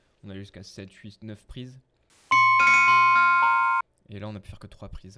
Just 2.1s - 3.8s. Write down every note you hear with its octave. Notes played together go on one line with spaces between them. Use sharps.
C6 C#7
F6 D#7
C#7
D#7
C6
F6
A#5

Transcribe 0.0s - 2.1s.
On allait jusqu'à 7, 8, 9 prises.